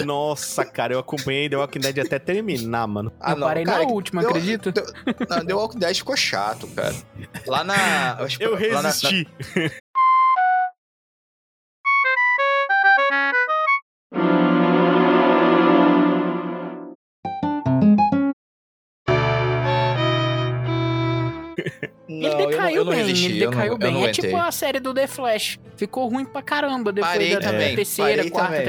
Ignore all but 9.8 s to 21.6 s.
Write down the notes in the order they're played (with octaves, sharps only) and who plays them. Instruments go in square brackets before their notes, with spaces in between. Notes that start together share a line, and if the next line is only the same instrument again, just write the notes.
[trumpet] C6
F#5
[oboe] C#6
C5
B5
C#5
G5
G5
C#5
C#4
B4
D#5
C#6
[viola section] F3 F#3 B3 D4 E4 F4
[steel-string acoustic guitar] G5
D4
C3
G#3
G#5
C#4
[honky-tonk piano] D2 [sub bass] B2 [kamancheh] A4 D5
[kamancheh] C#5 A5
E4 D#5
E4